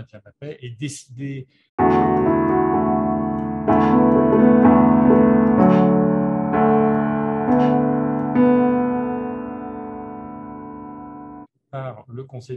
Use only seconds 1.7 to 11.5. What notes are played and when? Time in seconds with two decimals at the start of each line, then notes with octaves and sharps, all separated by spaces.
1.79 E2 D3 A3 F#4
2.02 F#4
2.17 F#4
2.26 E4
2.50 F#4
2.73 E2 D3 A3
3.68 E2 D3 A3 E4
3.92 B3
4.16 A3
4.32 A3
4.39 B3
4.63 E2 D3 A3 B3
5.05 B3
5.10 A3
5.58 D2 D3 F#3 A3
6.53 D2 D3 A3
7.48 D2 D3 A3 B3
8.35 B3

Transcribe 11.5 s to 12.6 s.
par le Conseil